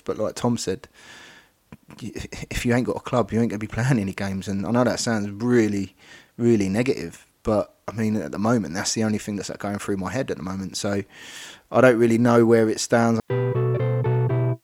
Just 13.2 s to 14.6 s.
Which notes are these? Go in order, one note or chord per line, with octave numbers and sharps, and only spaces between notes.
B2 G4 B4
B2 F#4 A4
D5
B2 A4 C5
B2 F#4 A4
B2 E4 G4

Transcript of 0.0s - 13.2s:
But like Tom said, if you ain't got a club, you ain't going to be playing any games. And I know that sounds really, really negative, but I mean, at the moment, that's the only thing that's going through my head at the moment. So I don't really know where it stands.